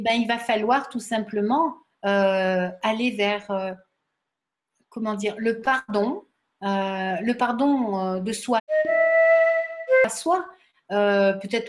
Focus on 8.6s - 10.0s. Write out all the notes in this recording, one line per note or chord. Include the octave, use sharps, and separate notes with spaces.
D#5
E5
C5